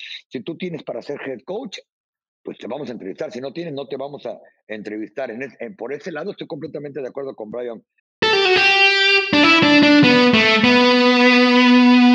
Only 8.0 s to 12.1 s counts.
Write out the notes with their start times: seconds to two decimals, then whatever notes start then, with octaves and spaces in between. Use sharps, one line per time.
8.23 A4
8.33 G4
8.45 F#4
8.56 G4
9.33 D4
9.43 E4
9.63 D4
9.83 D4
10.04 B3
10.34 A3
10.64 B3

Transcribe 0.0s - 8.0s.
si tú tienes para ser head coach, pues te vamos a entrevistar. Si no tienes, no te vamos a entrevistar. En, por ese lado estoy completamente de acuerdo con Brian